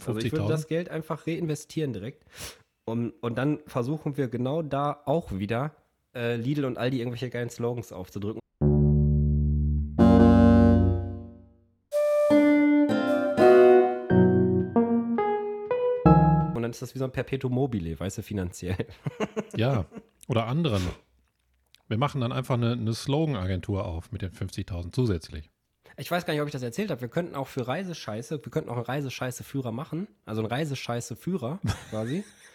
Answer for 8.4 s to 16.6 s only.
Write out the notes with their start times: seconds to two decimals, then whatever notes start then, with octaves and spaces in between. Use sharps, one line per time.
8.61 D2
9.98 C2 F#2 A#2
10.19 A#2
11.93 D5
12.30 D4
12.89 C4 F4
13.08 D5
13.37 B3 F4 F#4 D#5
14.10 G2 B2 F#3 E4 F#4 G6
14.76 A#3
15.18 G#4
15.71 B4
16.05 C#2 D#3 F3 G#5 E6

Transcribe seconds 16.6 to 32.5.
Und dann ist das wie so ein Perpetuum mobile, weißt du, finanziell. Ja. Oder anderen. Wir machen dann einfach eine, eine Slogan-Agentur auf mit den 50.000 zusätzlich. Ich weiß gar nicht, ob ich das erzählt habe. Wir könnten auch für Reisescheiße, wir könnten auch einen Reisescheiße-Führer machen. Also einen Reisescheiße-Führer quasi.